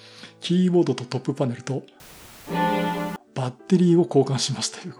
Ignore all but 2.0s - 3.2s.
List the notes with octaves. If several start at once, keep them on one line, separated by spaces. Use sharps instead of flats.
F3 G3 G#3 D4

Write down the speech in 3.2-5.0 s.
バッテリーを交換しました